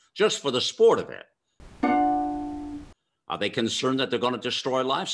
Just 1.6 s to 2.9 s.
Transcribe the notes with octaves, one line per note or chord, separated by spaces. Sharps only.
D4 F4 F#5